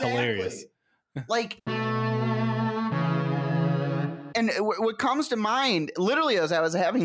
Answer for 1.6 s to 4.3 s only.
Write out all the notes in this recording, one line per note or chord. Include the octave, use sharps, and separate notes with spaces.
B2 A3
C#3 E3